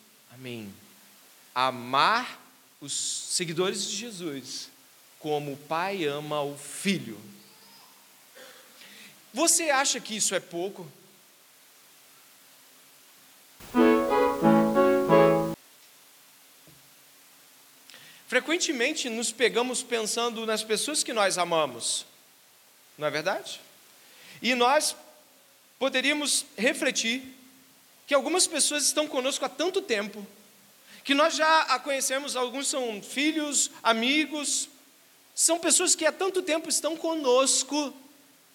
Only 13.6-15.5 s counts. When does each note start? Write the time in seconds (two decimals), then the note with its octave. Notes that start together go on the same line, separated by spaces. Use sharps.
13.75 B3 E4 A4 C#5
14.08 C#4 G#4 B4
14.42 E3 A3 C#4
14.75 C#4 F#4 C#5
15.08 E3 A3 E4 G#4 C#5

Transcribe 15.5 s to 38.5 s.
Frequentemente nos pegamos pensando nas pessoas que nós amamos, não é verdade? E nós poderíamos refletir que algumas pessoas estão conosco há tanto tempo, que nós já a conhecemos, alguns são filhos, amigos, são pessoas que há tanto tempo estão conosco,